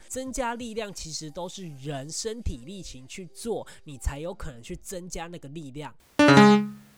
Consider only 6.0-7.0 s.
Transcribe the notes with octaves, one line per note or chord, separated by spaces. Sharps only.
D4
C#3
G#3